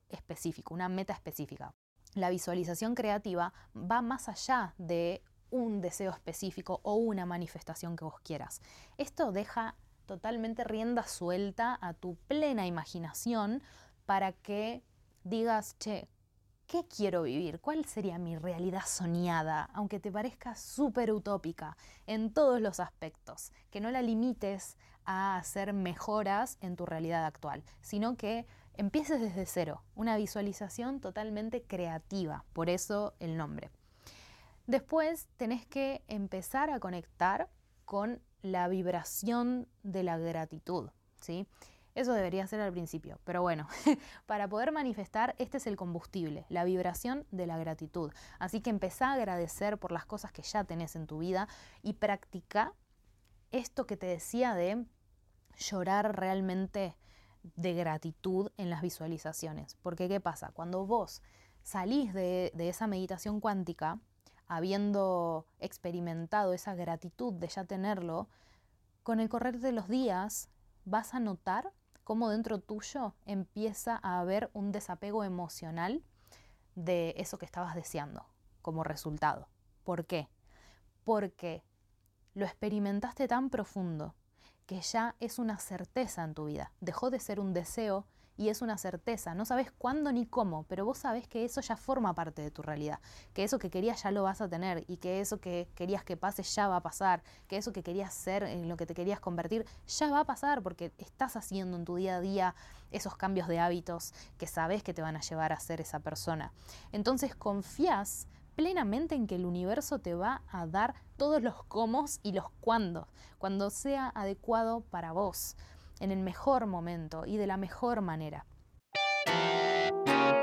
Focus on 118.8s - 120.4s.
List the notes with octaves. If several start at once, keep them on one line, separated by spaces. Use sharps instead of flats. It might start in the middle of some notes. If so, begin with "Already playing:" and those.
D5 G5
E3 F3 A#3 G4 E5 F#5
C#3 A#3 C#4 D#4 F4 G#4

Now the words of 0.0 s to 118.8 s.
específico, una meta específica. La visualización creativa va más allá de un deseo específico o una manifestación que vos quieras. Esto deja totalmente rienda suelta a tu plena imaginación para que digas, che, ¿qué quiero vivir? ¿Cuál sería mi realidad soñada? Aunque te parezca súper utópica en todos los aspectos, que no la limites a hacer mejoras en tu realidad actual, sino que empieces desde cero, una visualización totalmente creativa, por eso el nombre. Después tenés que empezar a conectar con la vibración de la gratitud, ¿sí? Eso debería ser al principio, pero bueno, para poder manifestar este es el combustible, la vibración de la gratitud. Así que empezá a agradecer por las cosas que ya tenés en tu vida y practica esto que te decía de llorar realmente de gratitud en las visualizaciones. Porque ¿qué pasa? Cuando vos salís de, de esa meditación cuántica, habiendo experimentado esa gratitud de ya tenerlo, con el correr de los días vas a notar cómo dentro tuyo empieza a haber un desapego emocional de eso que estabas deseando como resultado. ¿Por qué? Porque lo experimentaste tan profundo que ya es una certeza en tu vida. Dejó de ser un deseo y es una certeza. No sabes cuándo ni cómo, pero vos sabés que eso ya forma parte de tu realidad, que eso que querías ya lo vas a tener y que eso que querías que pase ya va a pasar, que eso que querías ser, en lo que te querías convertir, ya va a pasar porque estás haciendo en tu día a día esos cambios de hábitos que sabes que te van a llevar a ser esa persona. Entonces confías plenamente en que el universo te va a dar todos los cómo y los cuándo, cuando sea adecuado para vos en el mejor momento y de la mejor manera.